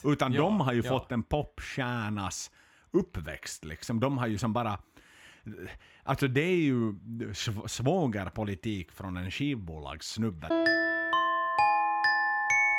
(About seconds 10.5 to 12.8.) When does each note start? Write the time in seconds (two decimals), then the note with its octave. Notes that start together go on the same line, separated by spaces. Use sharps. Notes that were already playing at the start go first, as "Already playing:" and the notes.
Already playing: E4
10.66 A6
11.13 C6
11.59 G#5
12.04 A6
12.50 C#7